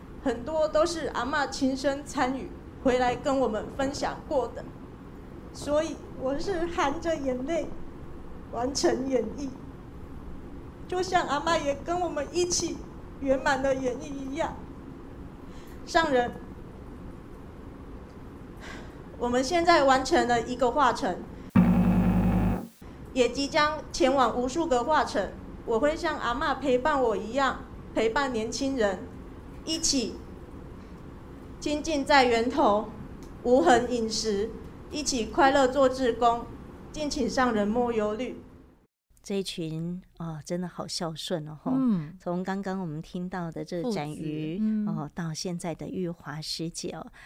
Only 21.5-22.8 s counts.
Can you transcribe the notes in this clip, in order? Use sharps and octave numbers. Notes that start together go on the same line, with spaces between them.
G#1 F3 F#3 A#3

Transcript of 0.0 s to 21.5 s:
很多都是阿嬷亲身参与回来跟我们分享过的，所以我是含着眼泪完成演绎，就像阿嬷也跟我们一起圆满的演绎一样。上人。我们现在完成了一个化程，